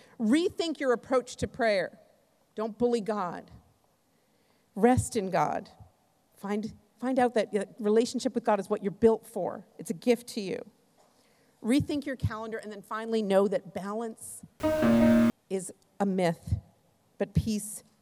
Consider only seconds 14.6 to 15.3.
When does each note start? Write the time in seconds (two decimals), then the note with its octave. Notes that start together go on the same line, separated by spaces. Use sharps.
14.63 D#4
14.82 A#2
15.01 D#4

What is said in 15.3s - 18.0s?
is a myth, but peace